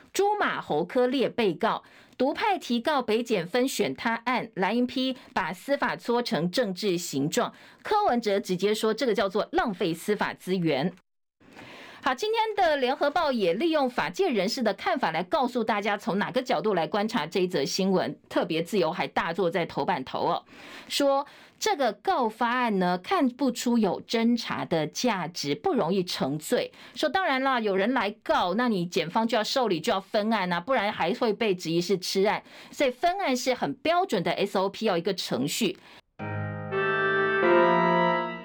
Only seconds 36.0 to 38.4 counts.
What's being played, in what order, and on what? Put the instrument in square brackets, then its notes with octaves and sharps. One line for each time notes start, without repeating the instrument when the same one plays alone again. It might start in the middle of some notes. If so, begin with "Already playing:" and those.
[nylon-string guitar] G#2 D#3
[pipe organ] A3 A4 [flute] G4
[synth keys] F3 [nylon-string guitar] A#3 [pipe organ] E4 A#5 B5